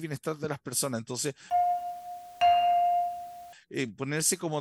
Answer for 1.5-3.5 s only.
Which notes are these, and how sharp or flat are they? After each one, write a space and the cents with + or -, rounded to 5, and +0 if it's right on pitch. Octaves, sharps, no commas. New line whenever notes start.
F5 +25
F5 +10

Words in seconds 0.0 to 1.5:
bienestar de las personas. Entonces,